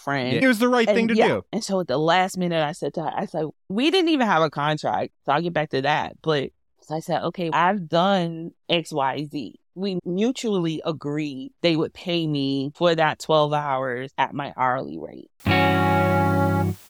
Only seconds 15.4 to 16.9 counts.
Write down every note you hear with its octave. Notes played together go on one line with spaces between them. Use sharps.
G2 E3 C#4 F#4